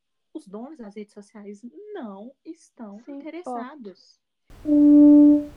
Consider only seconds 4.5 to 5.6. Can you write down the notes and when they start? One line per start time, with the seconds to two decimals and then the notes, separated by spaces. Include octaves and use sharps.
4.67 D4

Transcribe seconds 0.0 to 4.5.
Os donos das redes sociais não estão Se interessados.